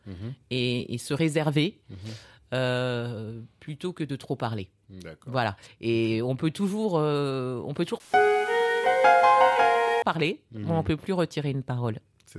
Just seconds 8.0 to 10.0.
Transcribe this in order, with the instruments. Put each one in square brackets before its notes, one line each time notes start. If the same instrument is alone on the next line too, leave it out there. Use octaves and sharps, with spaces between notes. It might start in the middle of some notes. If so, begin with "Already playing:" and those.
[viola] G#4 [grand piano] F#5
[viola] A#4
[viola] C5 [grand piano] F#5
[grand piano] F5 G#5
[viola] C5 [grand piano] G#5 C6
[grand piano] F#5 A#5
[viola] A#4 [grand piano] F5 G#5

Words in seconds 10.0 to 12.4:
parler, Mhm. mais on peut plus retirer une parole. C'est